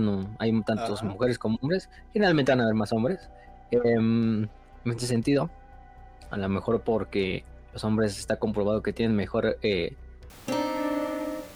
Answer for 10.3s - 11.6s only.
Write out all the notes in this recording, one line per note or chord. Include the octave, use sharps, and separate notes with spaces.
C4 D4 D#4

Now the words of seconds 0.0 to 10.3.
No hay tantos mujeres como hombres. Generalmente van a haber más hombres. Em, en este sentido, a lo mejor porque los hombres está comprobado que tienen mejor eh,